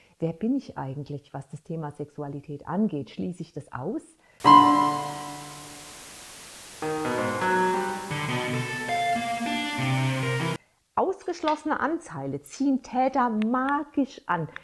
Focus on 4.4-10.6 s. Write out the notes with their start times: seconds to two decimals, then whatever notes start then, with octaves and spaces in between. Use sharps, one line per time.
4.44 D3 B5 C6
6.82 D#3
7.05 B2
7.18 G#2
7.41 F#3
7.74 G3
8.11 D3
8.29 B2
8.54 A4
8.89 F5
9.16 A#3
9.46 D4
9.78 C3
10.23 A#4
10.40 E3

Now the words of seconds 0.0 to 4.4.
wer bin ich eigentlich, was das Thema Sexualität angeht? Schließe ich das aus?